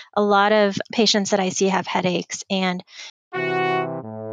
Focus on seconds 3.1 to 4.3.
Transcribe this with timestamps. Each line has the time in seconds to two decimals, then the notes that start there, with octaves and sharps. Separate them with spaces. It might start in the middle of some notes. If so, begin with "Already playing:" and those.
3.33 C3 E3 F#4
4.02 A2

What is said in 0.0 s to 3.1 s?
a lot of patients that I see have headaches and